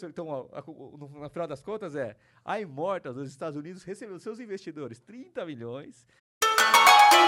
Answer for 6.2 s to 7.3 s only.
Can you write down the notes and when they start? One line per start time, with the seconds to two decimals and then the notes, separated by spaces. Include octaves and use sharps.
6.42 A4
6.58 A3 F#6
6.74 A4 A#5 C#6
6.87 F#5 G#5 C#6
6.99 G#5
7.11 F4 D5 E5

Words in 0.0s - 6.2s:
Então, ó, no, na final das contas, é a Immortals dos Estados Unidos recebeu seus investidores 30 milhões,